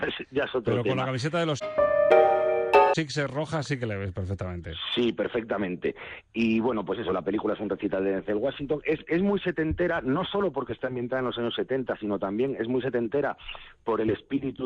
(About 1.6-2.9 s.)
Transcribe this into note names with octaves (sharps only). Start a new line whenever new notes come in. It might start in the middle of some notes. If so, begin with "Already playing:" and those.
Already playing: D#5
D5
F#4 A#4 D#5 G5
G#4 C#5 F#5 A5